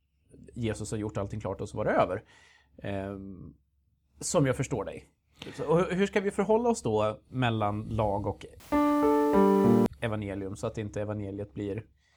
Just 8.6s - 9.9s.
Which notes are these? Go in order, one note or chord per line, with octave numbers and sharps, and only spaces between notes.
D4
A4
G3
A#2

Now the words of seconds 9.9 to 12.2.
evangelium så att inte evangeliet blir